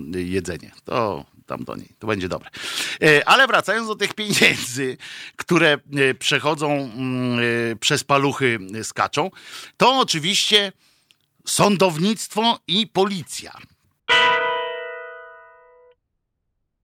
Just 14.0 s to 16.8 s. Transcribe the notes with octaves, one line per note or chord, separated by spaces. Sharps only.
A#4 B4 D#5 E5 B5